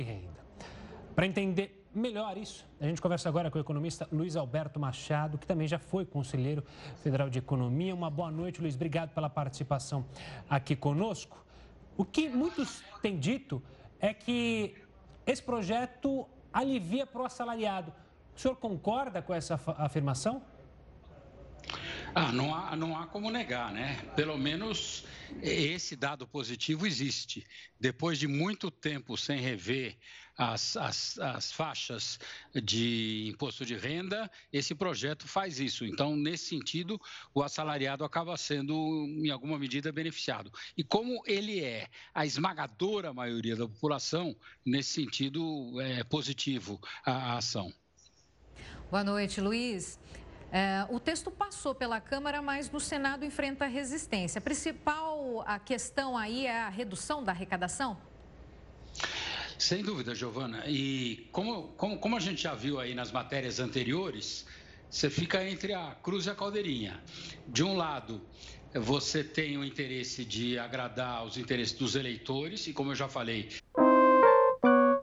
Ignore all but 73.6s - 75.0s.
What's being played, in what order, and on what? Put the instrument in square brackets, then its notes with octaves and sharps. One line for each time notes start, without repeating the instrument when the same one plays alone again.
[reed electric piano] C4 D#4 E4 [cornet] C5
[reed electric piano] A#4 C#5 A5
[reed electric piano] B3 D6 F#6 [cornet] C#5